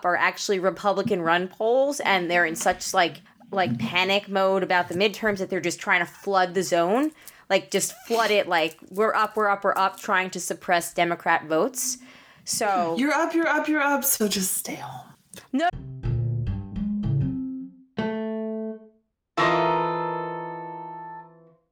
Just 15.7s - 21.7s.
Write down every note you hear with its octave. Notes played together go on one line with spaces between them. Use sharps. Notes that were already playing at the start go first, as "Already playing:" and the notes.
C3
D2 A#2
G2
G#3
A2 C#3
F3 C4
A3
E3 C4 F4 A4 A#4 D#5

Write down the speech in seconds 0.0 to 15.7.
are actually Republican run polls, and they're in such like like panic mode about the midterms that they're just trying to flood the zone, like just flood it. Like we're up, we're up, we're up, trying to suppress Democrat votes. So you're up, you're up, you're up. So just stay home. No,